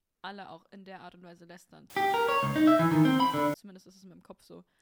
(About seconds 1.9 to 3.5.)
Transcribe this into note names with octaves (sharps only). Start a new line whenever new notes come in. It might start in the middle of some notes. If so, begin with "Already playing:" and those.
G4
A#4
C#5
C#2
D#4
E5
E3
D#3
C4
B5
D3